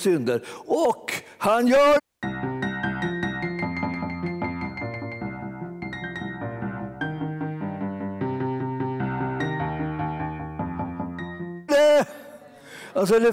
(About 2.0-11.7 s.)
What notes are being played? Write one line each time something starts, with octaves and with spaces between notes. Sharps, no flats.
C2 A#6
C3
C2 A#6
C2 G6
F3 A#6
C2 A#6
F3 C7
C7
F2
C7
F2
C7
F2
C7
F3 C7
F2 C7
C2 C7
C7
A#2
C7
A#2
C7
C2
C2
F3
C2 C7
A#6
F3 G6
A#6
C2
A#2
C2
C2
D#3 G6
D#3
D#3
G2
G2
G2
C3
C3
C3
C3
C2
C3
D#3 A#6
D#2
D#3
D#2
D#2
D#2
F2
F2
F2
F3 A#6
F3